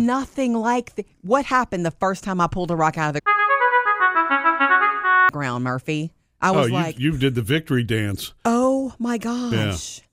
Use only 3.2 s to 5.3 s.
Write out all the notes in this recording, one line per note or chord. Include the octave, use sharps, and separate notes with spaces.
G#4
G#4
C#5
B4
B4
G#4
F#4
E4
C#4
E4
C#4
F#4
G#4
F#4